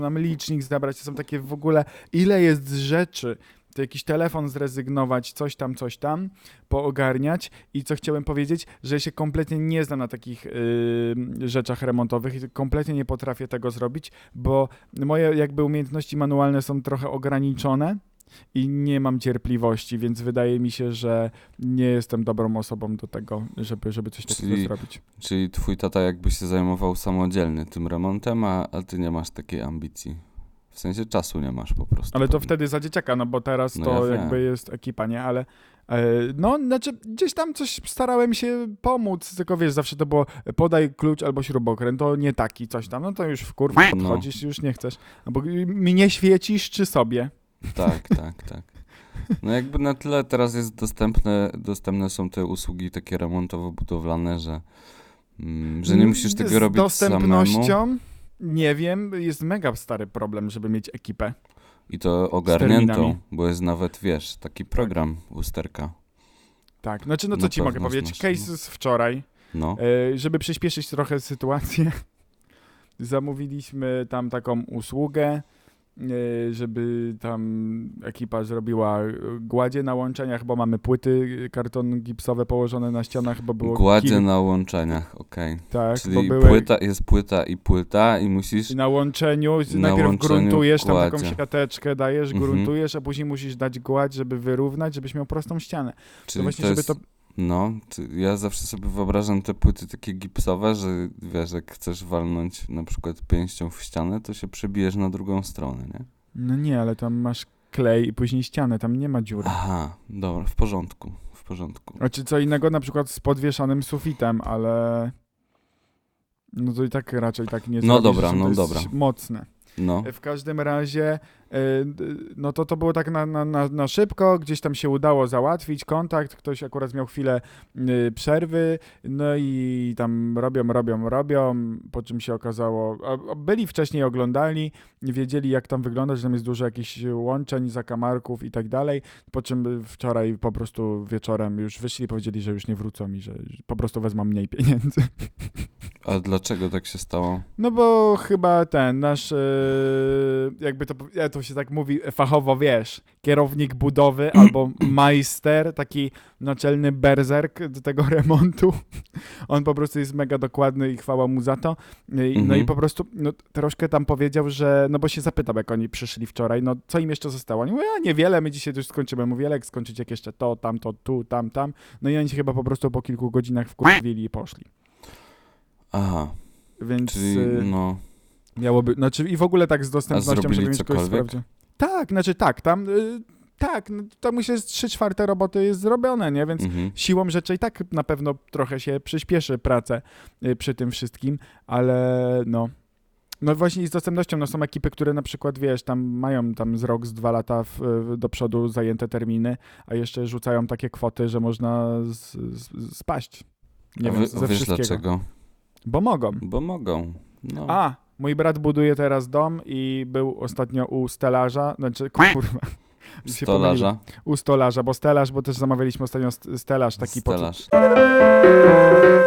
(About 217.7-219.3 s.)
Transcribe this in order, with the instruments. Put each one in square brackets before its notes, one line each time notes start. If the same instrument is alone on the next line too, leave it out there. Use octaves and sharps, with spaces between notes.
[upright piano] A3 [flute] D5
[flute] C5
B4
[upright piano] C4 [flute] C5
[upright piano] A3
F#3
F#3
E3
F#3
F#3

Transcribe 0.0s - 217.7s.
nam licznik zabrać, to są takie w ogóle, ile jest rzeczy, to jakiś telefon zrezygnować, coś tam, coś tam, poogarniać i co chciałem powiedzieć, że się kompletnie nie znam na takich y, rzeczach remontowych i kompletnie nie potrafię tego zrobić, bo moje jakby umiejętności manualne są trochę ograniczone i nie mam cierpliwości, więc wydaje mi się, że nie jestem dobrą osobą do tego, żeby, żeby coś takiego Czyli- zrobić. Czyli twój tata jakby się zajmował samodzielnie tym remontem, a, a ty nie masz takiej ambicji. W sensie czasu nie masz po prostu. Ale to pewnie. wtedy za dzieciaka, no bo teraz No to ja wiem. jakby jest ekipa, nie? Ale e, no, znaczy gdzieś tam coś starałem się pomóc, tylko wiesz, zawsze to było e, podaj klucz albo śrubokręt, to nie taki coś tam, no to już w kurwa No. podchodzisz, już nie chcesz. No bo mnie świecisz czy sobie? Tak, tak, tak. No jakby na tyle teraz jest dostępne, dostępne są te usługi takie remontowo-budowlane, że, mm, że nie musisz tego Z robić dostępnością, samemu. Nie wiem, jest mega stary problem, żeby mieć ekipę. I to ogarniętą, terminami. bo jest nawet, wiesz, taki program usterka. Tak, znaczy no co Na ci mogę powiedzieć, znasz, case z wczoraj, No, E, Żeby przyspieszyć trochę sytuację, zamówiliśmy tam taką usługę, żeby tam ekipa zrobiła e, gładzie na łączeniach, bo mamy płyty e, karton gipsowe położone na ścianach, bo było gładzie kil- na łączeniach, okej. tak, Czyli były płyta, jest płyta i płyta i musisz... i na łączeniu, Na najpierw łączeniu gruntujesz, tam taką gładzie. siateczkę dajesz, Mhm. gruntujesz, a później musisz dać gładź, żeby wyrównać, żebyś miał prostą ścianę. Czyli właśnie, to żeby jest, to- No, ja zawsze sobie wyobrażam te płyty takie gipsowe, że wiesz, jak chcesz walnąć na przykład pięścią w ścianę, to się przebijesz na drugą stronę, nie? No nie, ale tam masz klej i później ścianę, tam nie ma dziury. Aha, dobra, w porządku, w porządku. Znaczy co innego na przykład z podwieszanym sufitem, ale no to i tak raczej tak nie No zrobisz, dobra, no to jest dobra. mocne. No, W każdym razie e, no to to było tak na, na, na, szybko, gdzieś tam się udało załatwić kontakt, ktoś akurat miał chwilę y, przerwy, no i tam robią, robią, robią, po czym się okazało, byli wcześniej oglądali, wiedzieli jak tam wygląda, że tam jest dużo jakichś łączeń, zakamarków i tak dalej, po czym wczoraj po prostu wieczorem już wyszli powiedzieli, że już nie wrócą i że po prostu wezmą mniej pieniędzy. a dlaczego tak się stało? No bo chyba ten nasz, e, jakby to, ja to się tak mówi fachowo, wiesz, kierownik budowy albo majster, taki naczelny berserk do tego remontu. On po prostu jest mega dokładny i chwała mu za to. No Mhm. i po prostu no, troszkę tam powiedział, że, no bo się zapytał, jak oni przyszli wczoraj, no co im jeszcze zostało? Oni mówią, a niewiele, my dzisiaj już skończymy. Mówię, jak skończyć jak jeszcze to, tamto, tu, tam, tam. No i oni się chyba po prostu po kilku godzinach wkurwili i poszli. Aha, Więc czyli y, no... miałoby, znaczy i w ogóle tak z dostępnością, żeby mieć kogoś sprawdził. Tak, znaczy tak, tam, y, tak, no, tam myślę, że trzy czwarte roboty jest zrobione, nie, więc Mhm. siłą rzeczy i tak na pewno trochę się przyspieszy pracę y, przy tym wszystkim, ale no. No właśnie i z dostępnością, no są ekipy, które na przykład, wiesz, tam mają tam z rok, z dwa lata w, do przodu zajęte terminy, a jeszcze rzucają takie kwoty, że można z, z, spaść. Nie A wiem, wy- ze wiesz wszystkiego. dlaczego? Bo mogą. Bo mogą. No. A, mój brat buduje teraz dom i był ostatnio u stelarza, znaczy kurwa. Stolarza. U stolarza, bo stelaż, bo też zamawialiśmy ostatnio st- stelaż taki pod, Stelaż,